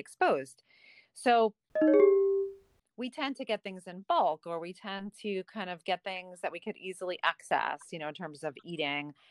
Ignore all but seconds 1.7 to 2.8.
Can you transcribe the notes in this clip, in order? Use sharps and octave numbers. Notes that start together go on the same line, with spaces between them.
D#5
D#4
C#5
G#4
G4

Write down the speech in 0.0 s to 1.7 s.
exposed so